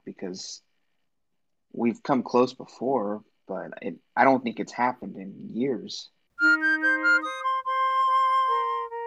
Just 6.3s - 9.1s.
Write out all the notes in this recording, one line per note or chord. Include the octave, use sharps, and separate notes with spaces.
D#4 F6
G6
C5 G6
F6
C5 D#6
C6
C5 C6
C5
A#4
A#4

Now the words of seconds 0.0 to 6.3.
because we've come close before, but it, I don't think it's happened in years.